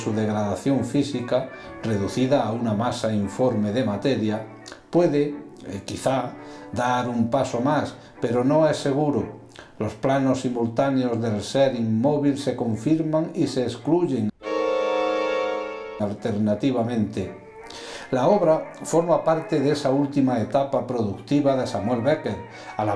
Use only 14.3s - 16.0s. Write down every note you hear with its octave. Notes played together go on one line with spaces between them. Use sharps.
G#2 A4 A#4 C#5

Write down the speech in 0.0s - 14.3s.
su degradación física, reducida a una masa informe de materia, puede, eh, quizá, dar un paso más, pero no es seguro, los planos simultáneos del ser inmóvil se confirman y se excluyen